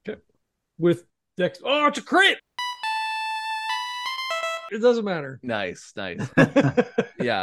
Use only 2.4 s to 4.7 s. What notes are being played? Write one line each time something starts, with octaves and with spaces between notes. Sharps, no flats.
B5
A5
B5
C6
C6
E5
E5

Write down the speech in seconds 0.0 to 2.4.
With Dex. Oh, it's a crit.